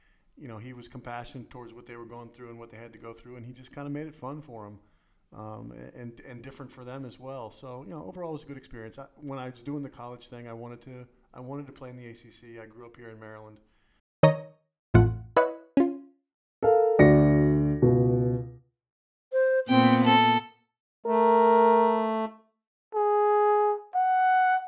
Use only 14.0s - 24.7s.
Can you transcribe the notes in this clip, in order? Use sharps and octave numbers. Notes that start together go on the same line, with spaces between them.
D#3 C#5 D#5 A#5 D#6 A#6
A1 F2 A2 A3 F4 F#5
E4 B4 C#5 D#5 E5 F#5
C#4 F4
A4 A#4 F5
D2 F#4 D5 A#6 C#7
C#2 B2
C5
A#2 B3 C4 G5
A4
A3 A#4
G#4
F#5